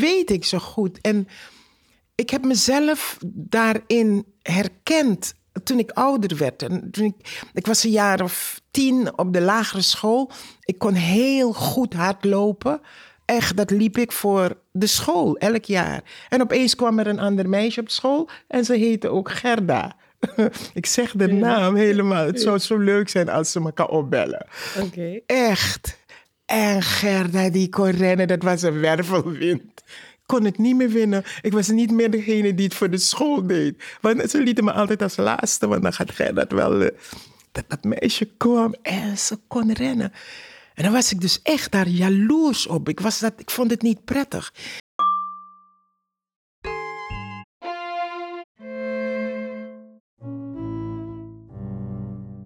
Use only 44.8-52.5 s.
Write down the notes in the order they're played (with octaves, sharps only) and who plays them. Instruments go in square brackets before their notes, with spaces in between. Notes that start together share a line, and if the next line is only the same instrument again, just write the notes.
[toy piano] D6
[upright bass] D#3 [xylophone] G4 A4 [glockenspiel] G#5 G#6 [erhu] C6
[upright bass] G#2 G3 [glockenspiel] E7 F7
[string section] F4
[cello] A3 C5
[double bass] A#2 C#4
A1 E4
B1 G2